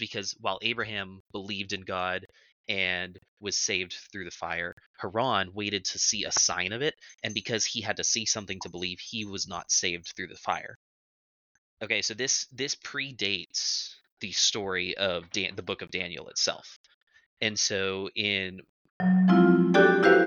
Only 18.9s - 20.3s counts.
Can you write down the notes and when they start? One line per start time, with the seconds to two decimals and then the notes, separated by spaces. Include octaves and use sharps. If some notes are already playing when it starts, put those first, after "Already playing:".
19.00 F#3
19.28 F3 G#3 C4 E4 F4
19.74 D4 F#4 G4 A4 D5 G5
20.03 E4 F#4 G4 B4 C5 F5